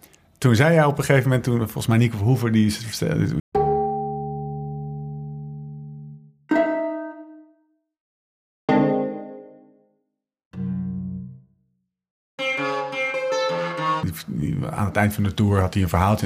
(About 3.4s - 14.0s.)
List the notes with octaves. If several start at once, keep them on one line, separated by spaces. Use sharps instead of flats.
D2 G#4 G5
D#4 E5
D3 D#3 G#3 C4 D4
C2 F#2
C4
C#3
C4
C5
A4
E2
D#3